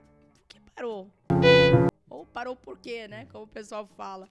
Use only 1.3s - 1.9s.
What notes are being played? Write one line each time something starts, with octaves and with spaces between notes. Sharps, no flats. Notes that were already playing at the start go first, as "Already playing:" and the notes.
Already playing: F2 C#3 F3
B4
C#3 F3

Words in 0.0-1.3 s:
Por que parou?